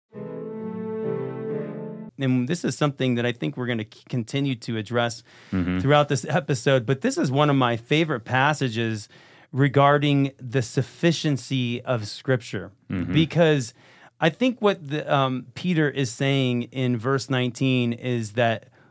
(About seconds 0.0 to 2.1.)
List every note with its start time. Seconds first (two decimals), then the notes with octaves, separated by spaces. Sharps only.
0.14 C3 E3 G#3 A3
0.59 A2 F#3
1.03 C3 E3 G3
1.47 D3 F3 G#3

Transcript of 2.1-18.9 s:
And this is something that I think we're going to continue to address mm-hmm. throughout this episode. But this is one of my favorite passages regarding the sufficiency of Scripture mm-hmm. because I think what the, um, Peter is saying in verse 19 is that